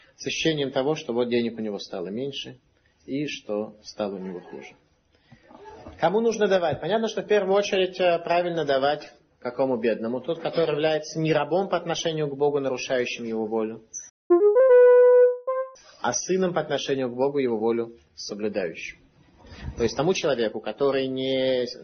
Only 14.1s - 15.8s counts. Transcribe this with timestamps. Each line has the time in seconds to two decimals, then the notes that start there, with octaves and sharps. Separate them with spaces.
14.30 F4
14.40 G#4
14.55 B4
14.60 C5
14.69 B4
15.47 C5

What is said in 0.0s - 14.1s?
с ощущением того, что вот денег у него стало меньше и что стало у него хуже. Кому нужно давать? Понятно, что в первую очередь э, правильно давать какому бедному? Тот, который является не рабом по отношению к Богу, нарушающим его волю,